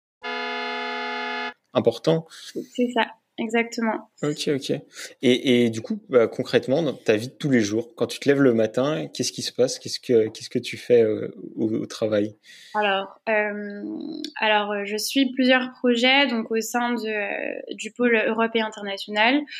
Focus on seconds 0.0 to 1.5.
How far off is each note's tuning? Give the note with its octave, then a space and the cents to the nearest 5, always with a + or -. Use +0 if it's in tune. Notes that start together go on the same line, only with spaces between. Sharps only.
B3 +0 G#4 +40 F5 +0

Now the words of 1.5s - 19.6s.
important. C'est ça, exactement. Ok, ok. Et, et du coup, bah, concrètement, dans ta vie de tous les jours, quand tu te lèves le matin, qu'est-ce qui se passe? Qu'est-ce que qu'est-ce que tu fais euh, au, travail? Alors, euh, alors, euh, je suis plusieurs projets donc au sein de, du pôle européen international.